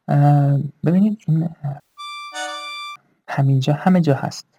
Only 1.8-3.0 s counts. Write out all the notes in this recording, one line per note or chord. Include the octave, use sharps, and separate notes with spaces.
D6
D#4 D5 F#5
D6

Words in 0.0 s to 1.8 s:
ببینید این